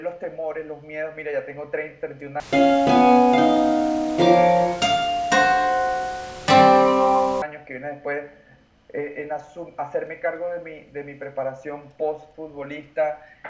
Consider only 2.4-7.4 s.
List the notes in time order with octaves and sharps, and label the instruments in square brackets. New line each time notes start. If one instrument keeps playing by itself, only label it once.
[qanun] C#4 F5
B3 G#5
D#4 F5
F3 A#4 C#5 D6
[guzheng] F5
F#4 C5
G3 C4